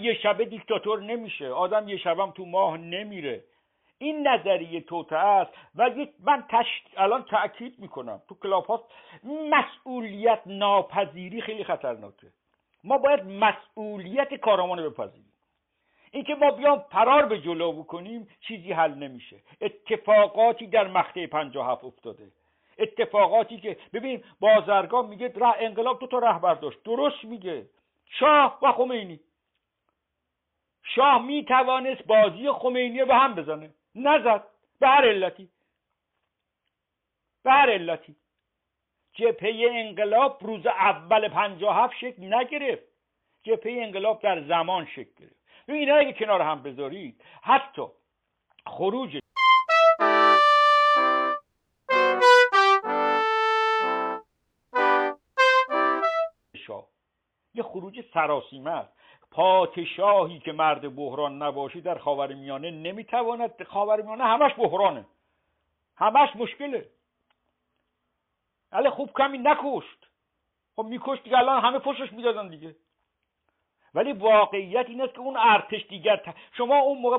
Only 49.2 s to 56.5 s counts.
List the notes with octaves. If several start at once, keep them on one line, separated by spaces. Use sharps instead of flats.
C6
E5
A3 E4 G4 D5
C4 E4 G4
G3 B3 F#4 C5
B4
G4
G3 B3 D4 A4
G3 C4 E4
B3 D4 G4 B4
C5
C4 E4 G4 D5
E5